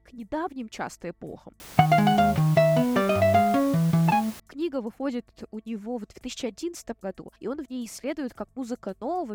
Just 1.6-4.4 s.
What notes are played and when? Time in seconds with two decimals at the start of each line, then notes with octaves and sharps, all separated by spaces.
1.79 D#3 F#5
1.92 F5
1.98 G#3
2.07 F#5
2.17 D#2 F5
2.37 D#3
2.57 D#3 E5
2.76 B3
2.96 G3 D5
3.09 D#5
3.15 G2
3.22 E5
3.34 G#3 F5
3.54 C#4
3.74 E3
3.93 E3
4.09 A5
4.12 A3 G#5